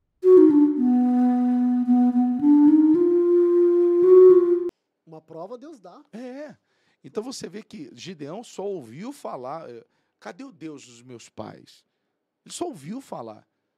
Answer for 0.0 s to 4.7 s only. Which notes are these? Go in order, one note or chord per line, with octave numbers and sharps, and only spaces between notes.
F#4
D#4
D4
B3
B3
B3
D4
D#4
F4
F#4
F4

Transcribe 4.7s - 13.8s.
uma prova, Deus dá. É. Então você vê que Gideão só ouviu falar. Eh, cadê o Deus dos meus pais? Ele só ouviu falar.